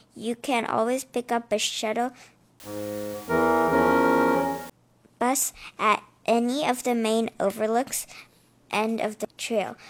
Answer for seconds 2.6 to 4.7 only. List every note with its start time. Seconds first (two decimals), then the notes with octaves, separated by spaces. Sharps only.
2.64 G#2
3.29 E2 E3 A#4
3.72 E2 F3 C#4 A#4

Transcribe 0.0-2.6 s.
you can always pick up a shuttle